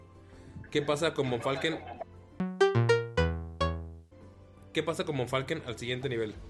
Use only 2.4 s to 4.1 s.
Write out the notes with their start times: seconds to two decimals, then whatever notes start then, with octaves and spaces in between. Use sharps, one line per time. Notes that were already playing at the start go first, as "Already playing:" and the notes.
Already playing: F#3
2.61 G4 G5
2.75 A#2
2.89 A#4 A#5
3.17 E2 B4 B5
3.61 E2 C#5 C#6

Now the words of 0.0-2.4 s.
¿Qué pasa con Monfalken?